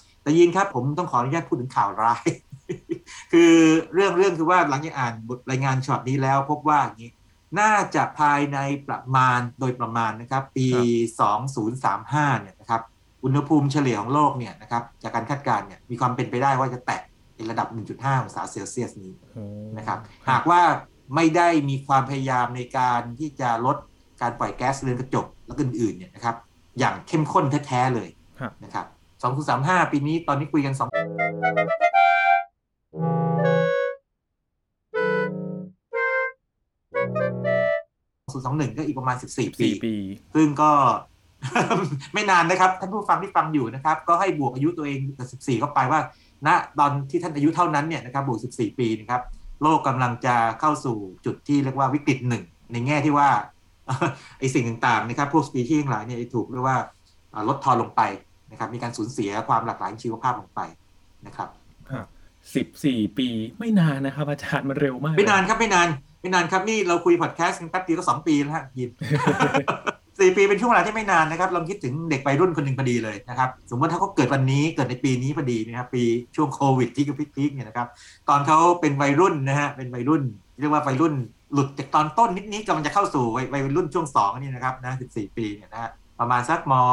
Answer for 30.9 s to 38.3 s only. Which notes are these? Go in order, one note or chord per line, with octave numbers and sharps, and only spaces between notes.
G#2 E3 D5 E5
D#5 F5
E5 F#5
D#5 F5
D5 E5
D#5 F5
F5 G5
D#2 C#3 E3
D5
B4 C#5
G#2 D#3 F#3 A4 B4
A#4 C5
E2 B2 F#3 B4 C#5
D#5
C5 D5
D5 E5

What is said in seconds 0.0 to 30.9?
แต่ยินครับผมต้องขออนุญาตพูดถึงข่าวร้ายคือเรื่องเรื่องคือว่าหลังจากอ่านบทรายงานฉบับนี้แล้วพบว่าอย่างนี้น่าจะภายในประมาณโดยประมาณนะครับ ปี 2035 เนี่ยนะครับ อุณหภูมิเฉลี่ยของโลกเนี่ยนะครับจากการคาดการณ์เนี่ยมีความเป็นไปได้ว่าจะแตะ ในระดับ 1.5 องศาเซลเซียสนี้โอ้ นะครับหากว่าไม่ได้มีความพยายามในการที่จะลดการปล่อยแก๊สเรือนกระจกและอื่นๆเนี่ยนะครับอย่างเข้มข้นแท้ๆเลยครับนะครับ 2035 ปีนี้ตอนนี้คุยกัน